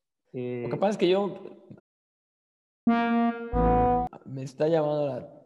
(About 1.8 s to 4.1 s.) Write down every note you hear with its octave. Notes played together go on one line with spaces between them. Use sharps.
A#3
A1 B3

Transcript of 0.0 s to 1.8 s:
Eh, lo que pasa es que yo